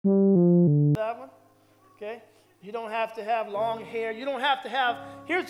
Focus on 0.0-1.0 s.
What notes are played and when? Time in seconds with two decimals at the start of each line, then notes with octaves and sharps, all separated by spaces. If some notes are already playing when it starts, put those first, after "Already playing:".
0.04 G3
0.35 F3
0.67 D3